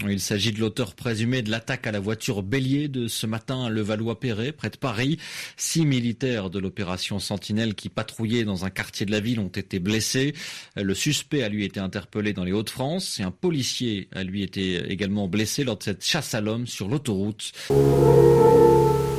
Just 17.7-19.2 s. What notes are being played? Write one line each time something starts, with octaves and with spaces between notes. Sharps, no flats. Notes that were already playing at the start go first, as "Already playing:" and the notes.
Already playing: C#2 C#3
F3 A#4
A4
A#4
C#2 A4
A#4
A4